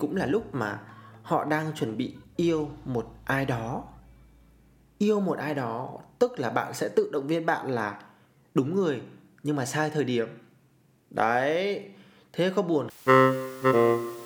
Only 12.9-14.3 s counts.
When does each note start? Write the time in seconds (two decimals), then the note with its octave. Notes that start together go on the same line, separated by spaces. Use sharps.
13.08 C3
13.64 C3
13.73 A#2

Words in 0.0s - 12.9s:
cũng là lúc mà họ đang chuẩn bị yêu một ai đó. Yêu một ai đó, tức là bạn sẽ tự động viên bạn là, đúng người, nhưng mà sai thời điểm. Đấy, thế có buồn